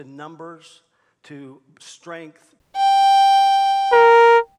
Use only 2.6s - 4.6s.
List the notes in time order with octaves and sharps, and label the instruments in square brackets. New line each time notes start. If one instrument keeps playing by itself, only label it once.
[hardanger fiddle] G5
[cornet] A#4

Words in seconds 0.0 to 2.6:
numbers, to strength,